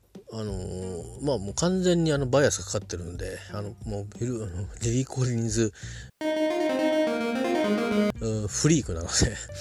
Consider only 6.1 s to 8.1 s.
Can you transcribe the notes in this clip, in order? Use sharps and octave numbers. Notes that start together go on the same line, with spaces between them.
D#4
D#4
F4
D#4
C4
D#4
D#4
A#3
A#3
C4
F4
D#4
G#3
A#3
G#3